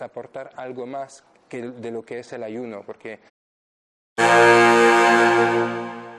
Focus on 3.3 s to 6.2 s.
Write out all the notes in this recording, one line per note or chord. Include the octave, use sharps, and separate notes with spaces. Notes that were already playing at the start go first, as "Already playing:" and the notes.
A#2 F3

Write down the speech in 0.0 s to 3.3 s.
aportar algo más que de lo que es el ayuno, porque